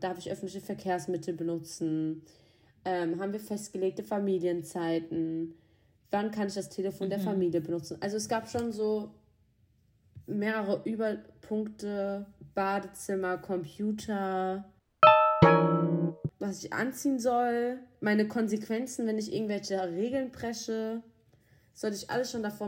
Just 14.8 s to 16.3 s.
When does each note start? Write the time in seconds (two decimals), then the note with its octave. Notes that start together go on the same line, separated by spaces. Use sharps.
15.03 D#5 A5 E6
15.42 E3 F3 D4 A#4 C#5 G#5